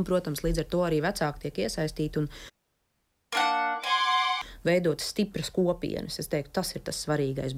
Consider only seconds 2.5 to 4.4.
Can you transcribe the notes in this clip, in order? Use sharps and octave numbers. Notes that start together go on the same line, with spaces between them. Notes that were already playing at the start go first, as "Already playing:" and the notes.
A#3 D4 F#5
F#5 G#5 C6 D6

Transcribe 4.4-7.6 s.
veidot stipras kopienas. Es teiktu, tas ir tas svarīgais.